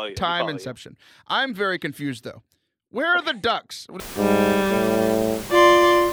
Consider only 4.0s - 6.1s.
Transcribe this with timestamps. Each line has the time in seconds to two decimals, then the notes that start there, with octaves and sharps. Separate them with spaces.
4.17 G#2 G3
4.70 A2
5.51 F4 D5 C6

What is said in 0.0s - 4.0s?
time inception. You. I'm very confused though. Where are the ducks?